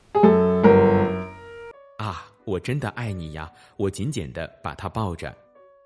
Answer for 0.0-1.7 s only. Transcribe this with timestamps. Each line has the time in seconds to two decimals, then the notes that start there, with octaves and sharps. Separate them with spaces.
0.15 G#4
0.23 F#2 A4
0.64 G1 A#4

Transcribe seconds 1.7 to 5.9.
啊，我真的爱你呀！我紧紧的把他抱着。